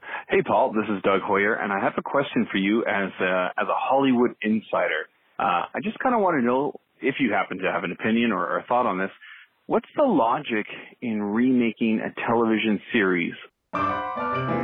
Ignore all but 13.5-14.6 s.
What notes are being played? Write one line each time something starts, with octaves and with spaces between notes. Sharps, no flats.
G2 D4 D6 G6 E7
C5 F#5 B5 C6
B3 D5 A5 F6
C3 D5 D7 F#7
E3 G#3 A#3 C4 D#4 F4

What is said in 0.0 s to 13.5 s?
Hey, Paul. This is Doug Hoyer, and I have a question for you as a, as a Hollywood insider. Uh, I just kind of want to know if you happen to have an opinion or, or a thought on this. What's the logic in remaking a television series